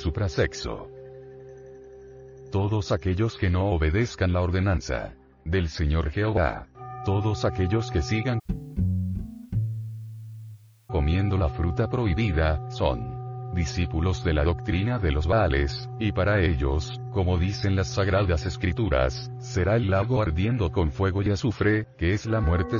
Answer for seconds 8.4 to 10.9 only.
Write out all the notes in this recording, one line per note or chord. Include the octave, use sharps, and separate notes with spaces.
D3 C4
F#2 F#3
A3 B3
A2